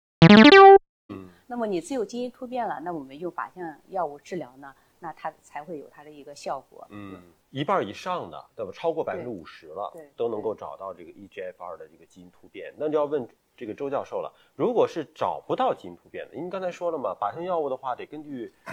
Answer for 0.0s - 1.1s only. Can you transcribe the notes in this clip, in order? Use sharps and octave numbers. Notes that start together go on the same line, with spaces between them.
E3
G#3
A3
D4
G4